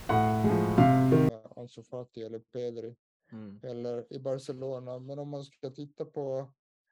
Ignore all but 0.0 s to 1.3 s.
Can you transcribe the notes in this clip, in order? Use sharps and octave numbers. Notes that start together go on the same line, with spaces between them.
A2 F#5
F3 G#3
C3 F5
D#3